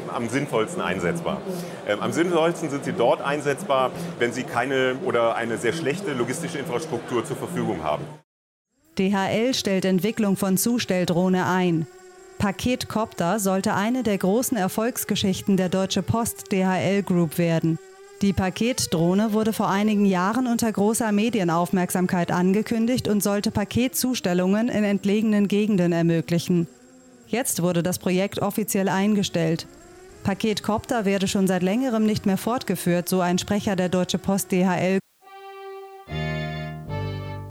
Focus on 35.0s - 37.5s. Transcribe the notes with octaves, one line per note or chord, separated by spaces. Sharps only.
G4
D#2 F4 D#5 F5 A6 C#7
G1 G3 A4 D5